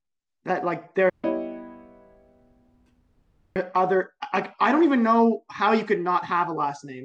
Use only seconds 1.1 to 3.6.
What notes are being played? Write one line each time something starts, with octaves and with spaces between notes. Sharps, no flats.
G3 B3 E4 C#5 D#5